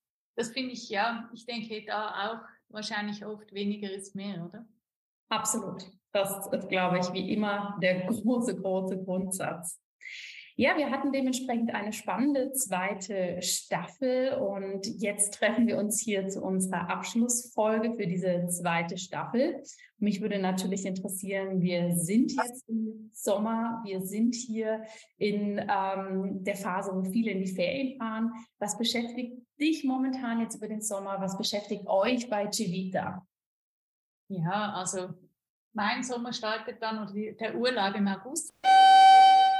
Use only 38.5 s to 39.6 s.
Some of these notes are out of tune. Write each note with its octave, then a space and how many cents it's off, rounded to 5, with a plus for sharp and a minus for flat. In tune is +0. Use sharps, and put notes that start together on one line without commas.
G5 -35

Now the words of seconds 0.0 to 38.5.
Das finde ich, ja, ich denke da auch wahrscheinlich oft weniger ist mehr, oder? Absolut. Das ist, glaube ich, wie immer der große, große Grundsatz. Ja, wir hatten dementsprechend eine spannende zweite Staffel und jetzt treffen wir uns hier zu unserer Abschlussfolge für diese zweite Staffel. Mich würde natürlich interessieren, wir sind jetzt im Sommer, wir sind hier in ähm, der Phase, wo viele in die Ferien fahren. Was beschäftigt dich momentan jetzt über den Sommer? Was beschäftigt euch bei Civita? Ja, also mein Sommer startet dann oder die, der Urlaub im August.